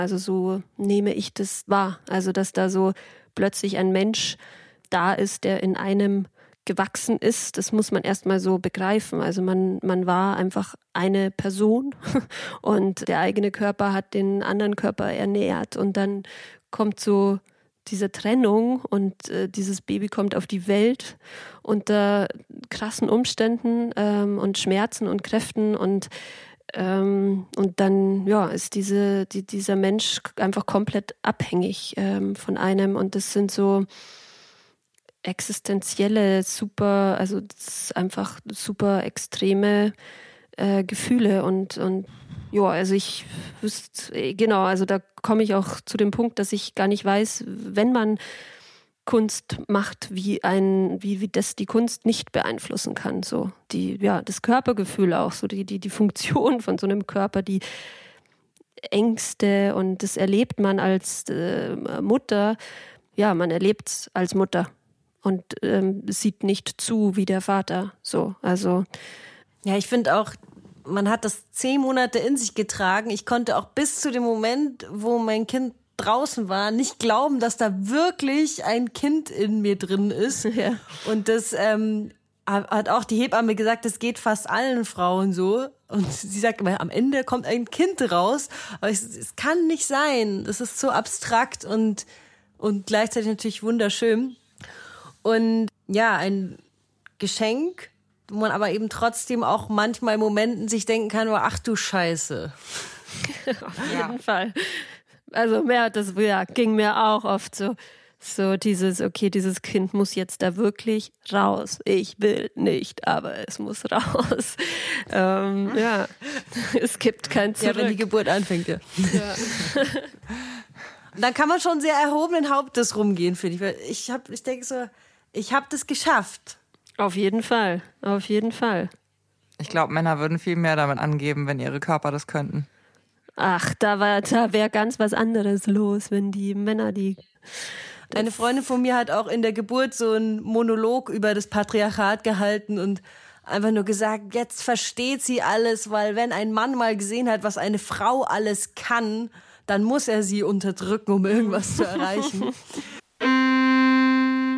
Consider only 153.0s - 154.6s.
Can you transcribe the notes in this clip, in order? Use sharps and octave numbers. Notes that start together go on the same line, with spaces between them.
C4